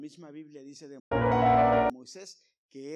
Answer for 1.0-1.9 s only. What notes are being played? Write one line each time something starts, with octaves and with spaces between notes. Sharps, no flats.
A#1 A#2 A#3 C#4 A#4
B4
F#5
E5
D5
A#4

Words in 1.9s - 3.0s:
Moisés que